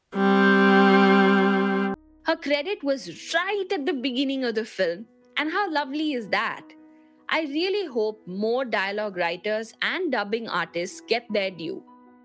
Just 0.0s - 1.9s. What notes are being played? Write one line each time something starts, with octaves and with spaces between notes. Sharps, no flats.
G3 C4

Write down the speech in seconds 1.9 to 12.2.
Her credit was right at the beginning of the film, and how lovely is that? I really hope more dialogue writers and dubbing artists get their due.